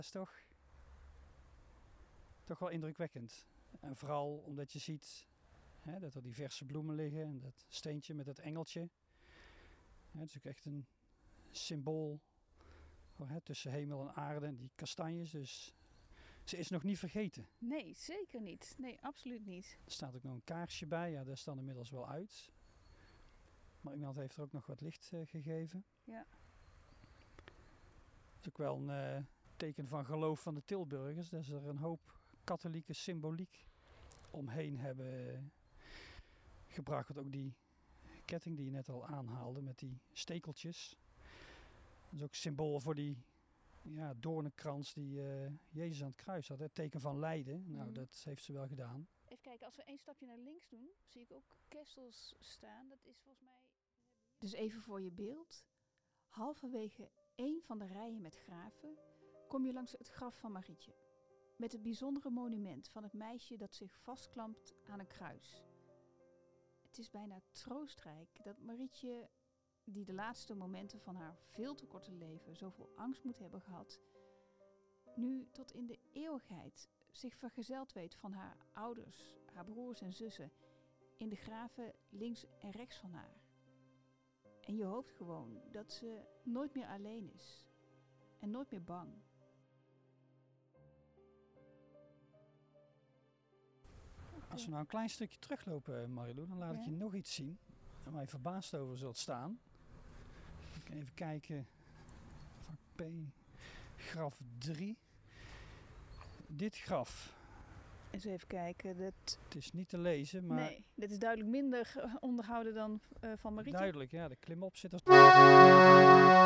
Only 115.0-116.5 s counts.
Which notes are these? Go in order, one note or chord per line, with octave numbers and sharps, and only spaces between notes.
C#3 F#4
C#3
F#3
C#3
F#3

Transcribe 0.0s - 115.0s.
is toch, toch wel indrukwekkend. En vooral omdat je ziet hè, dat er diverse bloemen liggen en dat steentje met dat engeltje. Het is ook echt een symbool tussen hemel en aarde en die kastanjes. Dus ze is nog niet vergeten. Nee, zeker niet. Nee, absoluut niet. Er staat ook nog een kaarsje bij. Ja, dat is dan inmiddels wel uit. Maar iemand heeft er ook nog wat licht eh, gegeven. Ja. Het is ook wel een eh, teken van geloof van de Tilburgers. Dat ze er een hoop katholieke symboliek omheen hebben eh, gebracht. Want ook die ketting die je net al aanhaalde met die stekeltjes. Dat is ook symbool voor die ja, doornenkrans die eh, Jezus aan het kruis had. Het teken van lijden. Nou, Mhm. dat heeft ze wel gedaan. Even kijken, als we één stapje naar links doen, zie ik ook kessels staan. Dat is volgens mij. Dus even voor je beeld. Halverwege één van de rijen met graven kom je langs het graf van Marietje. Met het bijzondere monument van het meisje dat zich vastklampt aan een kruis. Het is bijna troostrijk dat Marietje, die de laatste momenten van haar veel te korte leven zoveel angst moet hebben gehad, nu tot in de eeuwigheid zich vergezeld weet van haar ouders, haar broers en zussen, in de graven links en rechts van haar. En je hoopt gewoon dat ze nooit meer alleen is en nooit meer bang. Als we nou een klein stukje teruglopen, Marilou, dan laat ik je nog iets zien. Waar je verbaasd over zult staan. Ik even kijken. Vak P, graf 3. Dit graf, Eens even kijken. Dat, het is niet te lezen, maar nee, dit is duidelijk minder onderhouden dan eh, van Marietje. duidelijk, ja, de klimop zit er